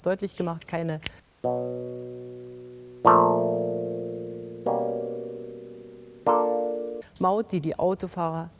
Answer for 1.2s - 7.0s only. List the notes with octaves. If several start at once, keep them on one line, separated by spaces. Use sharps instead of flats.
B2 F#3 B3
A#2 F3 A3
B2 G3 A#3 C#4
A#3 D4 F4 A4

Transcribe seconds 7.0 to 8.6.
Maut, die die Autofahrer